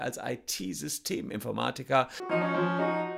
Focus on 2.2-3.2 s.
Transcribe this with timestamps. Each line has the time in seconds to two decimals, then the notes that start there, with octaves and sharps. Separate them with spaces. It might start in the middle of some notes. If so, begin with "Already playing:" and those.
Already playing: F#4
2.29 F3 D#4
2.42 C#4
2.55 F3
2.79 D#4 F#4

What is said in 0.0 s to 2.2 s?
als IT-Systeminformatiker,